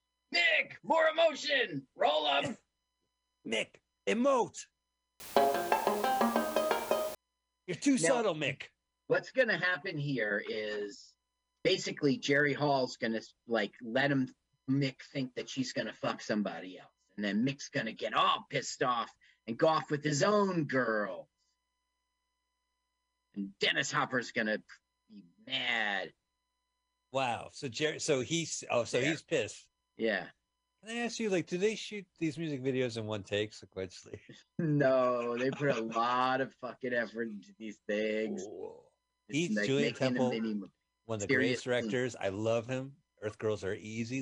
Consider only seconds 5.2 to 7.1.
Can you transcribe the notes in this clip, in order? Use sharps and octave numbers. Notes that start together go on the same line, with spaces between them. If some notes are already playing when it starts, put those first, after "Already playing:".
C#3
F3
A5
G#3
C4
A#3
D#4
D#5
A#4
D#5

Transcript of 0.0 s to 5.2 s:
Nick, more emotion. Roll up. Mick, emote.